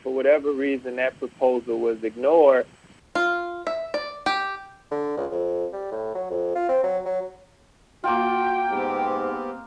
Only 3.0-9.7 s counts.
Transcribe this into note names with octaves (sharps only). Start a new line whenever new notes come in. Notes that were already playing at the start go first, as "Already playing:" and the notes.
F4
E5
D5
G4
D3
C#2
F2
G3
A2
F#3
F2
F4
C4
F#3
F#3
A#3 F4 F#4 G5
G#2 B3 C4 G4